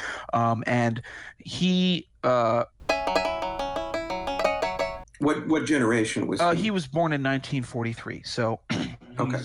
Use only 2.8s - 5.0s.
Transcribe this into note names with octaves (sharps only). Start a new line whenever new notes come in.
C#4 E5 G#5
F#3
E5 G#5
E4
F#3
C#4
E4
E4
F#3
C#4
E5
C#4 D#5 F#5
F#3 C#5 E5
F#3 C#5 E5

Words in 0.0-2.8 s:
Um, and he, uh,